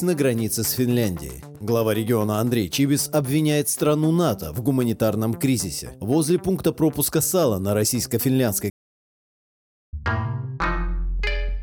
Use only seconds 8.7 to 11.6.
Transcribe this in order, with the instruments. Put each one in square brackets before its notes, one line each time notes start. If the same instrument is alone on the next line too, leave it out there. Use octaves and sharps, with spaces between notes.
[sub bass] D2
[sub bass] F#2 [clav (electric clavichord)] A2 A#3
[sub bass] C3
[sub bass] F1 [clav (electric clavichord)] E3 F3 D#4
[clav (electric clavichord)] G#4 D5